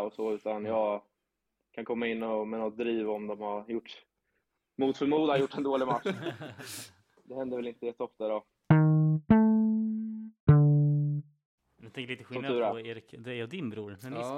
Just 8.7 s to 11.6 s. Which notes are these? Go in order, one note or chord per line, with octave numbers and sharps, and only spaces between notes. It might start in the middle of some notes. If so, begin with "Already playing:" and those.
D#3
A3
D3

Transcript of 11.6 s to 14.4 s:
Jag tänker lite Som tur skillnad är. på Erik, dig och din bror, när ni Ja.